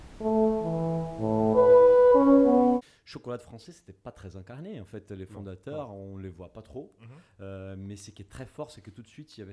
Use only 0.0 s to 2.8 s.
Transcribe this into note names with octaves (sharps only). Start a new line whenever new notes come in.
A3
E3
A2
B4
C#4
B3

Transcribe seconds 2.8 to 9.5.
Chocolat de français, c'était pas très incarné. En fait, les fondateurs, on les voit pas trop. Mhm. Euh, mais ce qui est très fort, c'est que tout de suite, il y avait